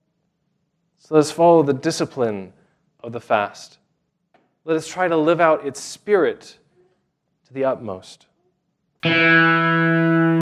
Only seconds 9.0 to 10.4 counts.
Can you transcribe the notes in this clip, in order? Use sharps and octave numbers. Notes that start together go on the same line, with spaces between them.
E3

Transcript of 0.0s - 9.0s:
So let us follow the discipline of the fast. Let us try to live out its spirit to the utmost.